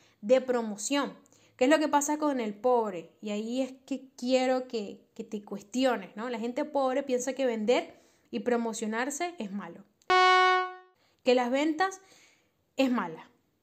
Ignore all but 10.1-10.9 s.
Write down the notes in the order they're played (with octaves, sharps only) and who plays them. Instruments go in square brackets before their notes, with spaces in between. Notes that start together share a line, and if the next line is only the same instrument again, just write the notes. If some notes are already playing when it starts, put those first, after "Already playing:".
Already playing: [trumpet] F#4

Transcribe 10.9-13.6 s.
que las ventas es mala,